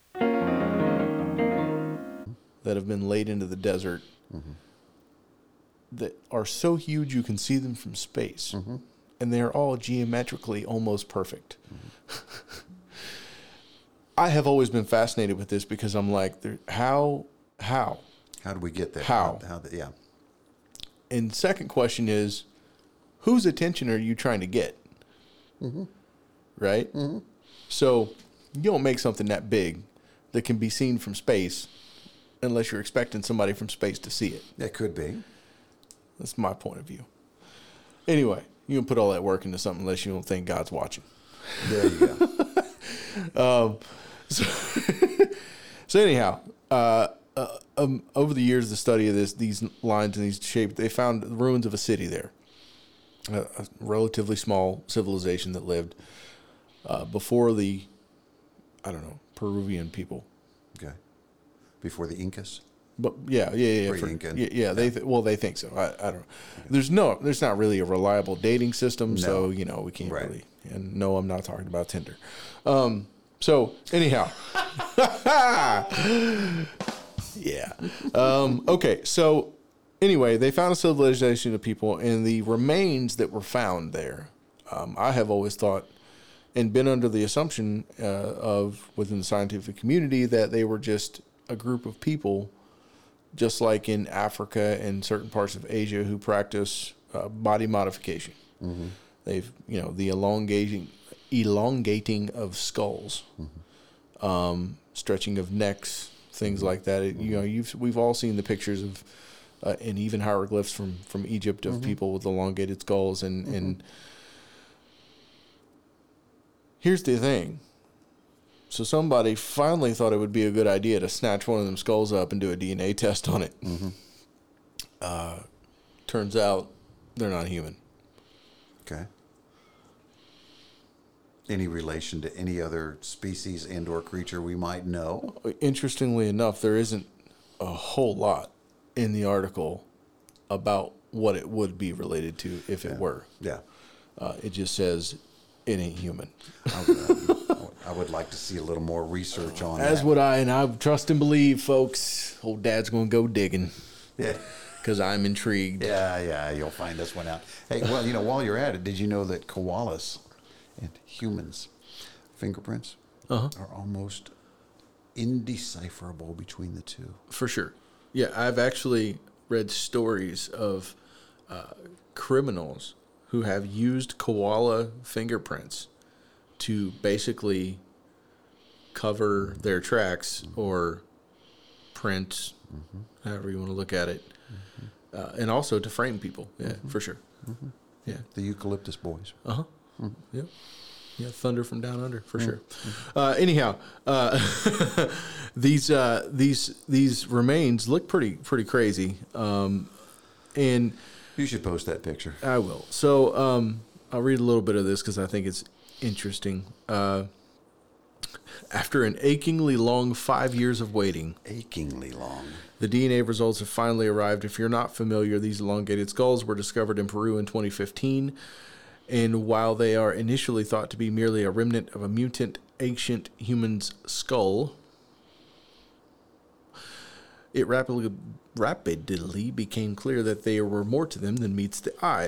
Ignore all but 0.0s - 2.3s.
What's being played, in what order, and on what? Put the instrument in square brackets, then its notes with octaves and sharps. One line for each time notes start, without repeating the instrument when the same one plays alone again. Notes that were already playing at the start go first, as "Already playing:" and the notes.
[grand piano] F#4
[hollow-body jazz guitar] A#3 [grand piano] C#4 F4
[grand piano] C#4 F4
[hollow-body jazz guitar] F2
[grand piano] C4 D#4
C#4
[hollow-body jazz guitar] F2 [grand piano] G#3 C4
[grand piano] G#3 C4
[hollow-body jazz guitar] D#3
[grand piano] A#3 C#4
[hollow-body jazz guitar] D#3
F2
[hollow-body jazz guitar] A#3 [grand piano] C4 D#4
[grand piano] C#4 F4
[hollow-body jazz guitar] D#3